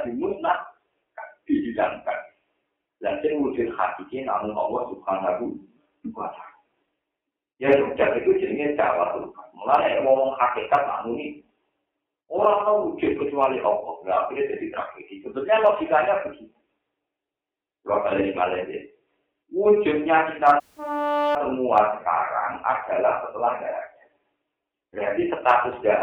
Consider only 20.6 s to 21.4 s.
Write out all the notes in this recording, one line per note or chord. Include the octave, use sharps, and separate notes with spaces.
D4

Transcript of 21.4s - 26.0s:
semua sekarang adalah setelah ada. Berarti status tidak